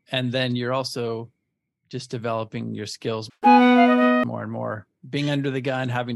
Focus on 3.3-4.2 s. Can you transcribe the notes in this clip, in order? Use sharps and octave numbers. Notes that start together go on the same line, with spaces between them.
B3 G#5
F#5
F5
D#5
D#5